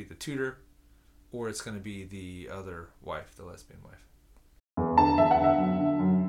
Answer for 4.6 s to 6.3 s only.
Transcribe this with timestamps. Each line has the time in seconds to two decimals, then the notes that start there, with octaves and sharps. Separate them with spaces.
4.77 E2
4.98 D3 A5
5.18 E2 E5
5.31 F#5
5.38 D3
5.44 E5
5.58 F#2
5.78 D3
5.99 F#2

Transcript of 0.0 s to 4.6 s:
be the tutor, or it's going to be the other wife, the lesbian wife.